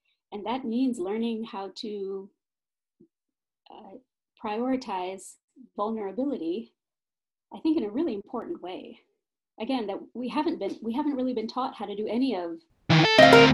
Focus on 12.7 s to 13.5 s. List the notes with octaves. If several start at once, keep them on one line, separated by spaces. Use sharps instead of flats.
D#3 E3
A4
D2 C4 D#5 F5
A#4